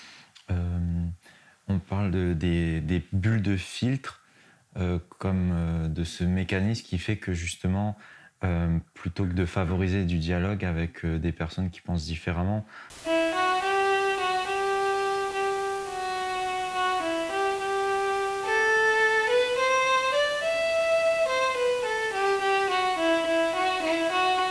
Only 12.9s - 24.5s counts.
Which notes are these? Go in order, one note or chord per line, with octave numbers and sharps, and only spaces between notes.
E4
F#4
G4
F#4
G4
G4
F#4
F#4
E4
G4
G4
A4
B4
C5
D5
E5
C5
B4
A4
G4
G4
F#4
E4
E4
F#4
E4
F#4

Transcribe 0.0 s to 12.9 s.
on parle de, des, des, bulles de filtre, comme de ce mécanisme qui fait que justement, plutôt que de favoriser du dialogue avec des personnes qui pensent différemment,